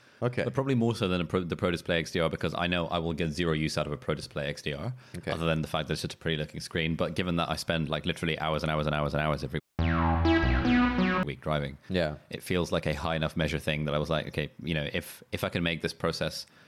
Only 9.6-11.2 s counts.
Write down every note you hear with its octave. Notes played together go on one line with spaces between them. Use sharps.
E2
E4
B1
B3
F#3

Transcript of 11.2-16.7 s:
week driving, Yeah. it feels like a high enough measure thing that I was like, okay, you know, if if I can make this process